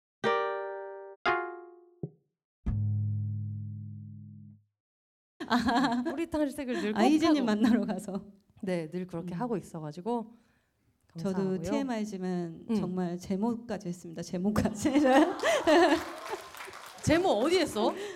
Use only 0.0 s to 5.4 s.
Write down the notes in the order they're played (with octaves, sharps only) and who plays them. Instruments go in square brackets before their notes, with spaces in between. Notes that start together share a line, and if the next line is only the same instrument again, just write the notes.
[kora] G4 A#4 D5
[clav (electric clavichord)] F4 F#4 G#4 F5
[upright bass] G#2 D3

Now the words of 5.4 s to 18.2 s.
뿌리 탈색을 늘꼭 아이즈님 하고 만나러 가서. 네, 늘 그렇게 하고 있어가지고 저도 감사하고요. TMI지만 음. 정말 제목까지 했습니다. 제목까지. 제목 어디 했어?